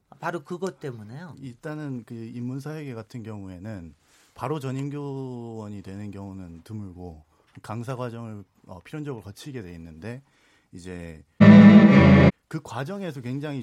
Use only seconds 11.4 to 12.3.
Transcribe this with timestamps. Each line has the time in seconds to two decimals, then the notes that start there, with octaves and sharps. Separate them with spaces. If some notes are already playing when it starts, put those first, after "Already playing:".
Already playing: A2 E3 G3 G#3
11.90 F2 C#3 E3 G3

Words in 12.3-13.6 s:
그 과정에서 굉장히